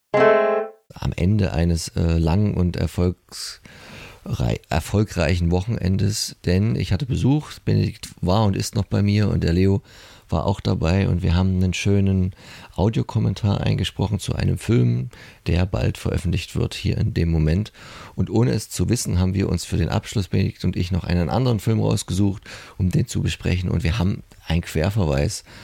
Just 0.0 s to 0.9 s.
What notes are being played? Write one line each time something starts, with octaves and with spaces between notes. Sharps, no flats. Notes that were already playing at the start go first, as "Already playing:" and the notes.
G#3 A3 C4